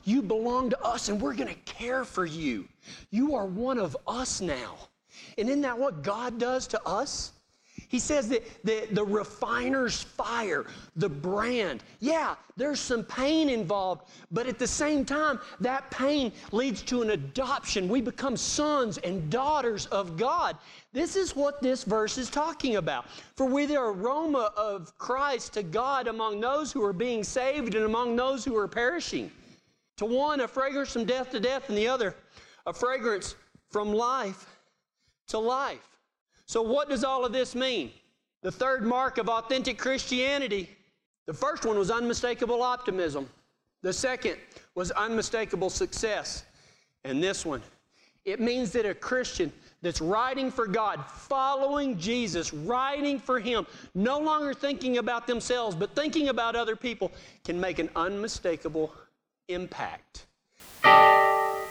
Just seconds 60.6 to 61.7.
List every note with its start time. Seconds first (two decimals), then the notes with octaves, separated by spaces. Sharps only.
60.84 G4 A4 D5 D#5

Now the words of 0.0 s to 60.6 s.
You belong to us and we're going to care for you. You are one of us now. And isn't that what God does to us? He says that the, the refiner's fire, the brand, yeah, there's some pain involved, but at the same time, that pain leads to an adoption. We become sons and daughters of God. This is what this verse is talking about. For we the aroma of Christ to God among those who are being saved and among those who are perishing. To one, a fragrance from death to death, and the other, a fragrance from life to life. So, what does all of this mean? The third mark of authentic Christianity the first one was unmistakable optimism, the second was unmistakable success. And this one, it means that a Christian that's riding for God, following Jesus, riding for Him, no longer thinking about themselves, but thinking about other people, can make an unmistakable impact.